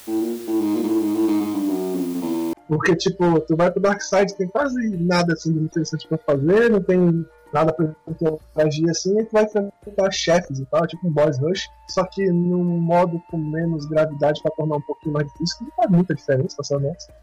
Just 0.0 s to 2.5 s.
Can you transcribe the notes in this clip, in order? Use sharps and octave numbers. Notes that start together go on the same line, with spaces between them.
A2
A#2
A2
G#2
A#2
G#2
A2
G#2
A2
G#2
G#2
G2
F#2
F2
F2
E2